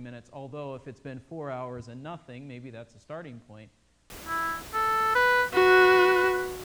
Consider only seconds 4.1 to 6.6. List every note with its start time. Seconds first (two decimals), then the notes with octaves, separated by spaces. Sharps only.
4.28 E4
4.74 A4
5.15 B4
5.54 F#4 B4